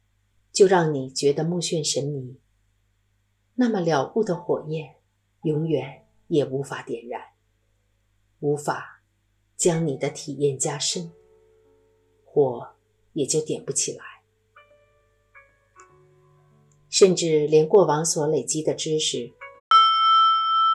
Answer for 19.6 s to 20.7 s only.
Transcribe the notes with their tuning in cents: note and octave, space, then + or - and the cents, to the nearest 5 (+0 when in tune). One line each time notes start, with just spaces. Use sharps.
E6 +5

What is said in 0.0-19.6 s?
就让你觉得目眩神迷，那么了悟的火焰永远也无法点燃，无法将你的体验加深，火也就点不起来。甚至连过往所累积的知识，